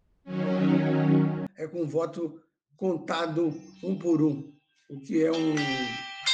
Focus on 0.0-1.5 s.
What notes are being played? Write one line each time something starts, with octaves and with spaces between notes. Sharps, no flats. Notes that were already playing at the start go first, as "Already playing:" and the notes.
D#3 F#3 C#4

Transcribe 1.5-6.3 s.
é com voto contado um por um, o que é um,